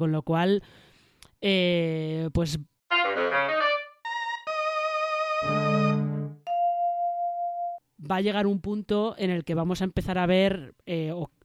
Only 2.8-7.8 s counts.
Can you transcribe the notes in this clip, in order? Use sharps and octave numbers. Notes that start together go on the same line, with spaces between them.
F4
G2
F2
C#3
D#4
D5
A#5
D#5
D3 G#3
F5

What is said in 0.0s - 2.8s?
Con lo cual, eh, pues